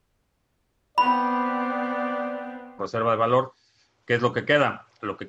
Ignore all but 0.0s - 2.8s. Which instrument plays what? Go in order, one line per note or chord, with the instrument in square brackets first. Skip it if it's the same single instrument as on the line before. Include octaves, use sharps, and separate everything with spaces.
[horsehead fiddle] B3 C4 [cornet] D5 [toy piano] B5